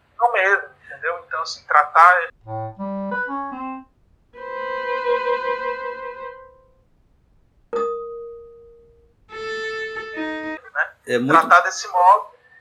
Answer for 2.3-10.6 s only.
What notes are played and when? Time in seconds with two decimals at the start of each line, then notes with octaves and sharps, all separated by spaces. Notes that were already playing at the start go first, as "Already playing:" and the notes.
2.44 A2
2.79 G3
3.11 B4
3.28 C#4
3.52 C4
4.39 B4 C5
7.73 A#4 D#6
9.33 A4
10.14 D#4